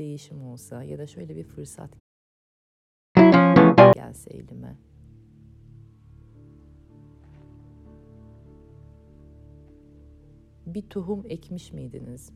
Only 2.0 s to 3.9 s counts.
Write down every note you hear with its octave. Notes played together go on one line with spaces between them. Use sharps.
F#3 E4
F3 C#4
C#3 E3 F3 A3 B3 C#4
B2 G3 F4 D5 D#5 G#5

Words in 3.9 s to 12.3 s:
gelse elime. Bir tohum ekmiş miydiniz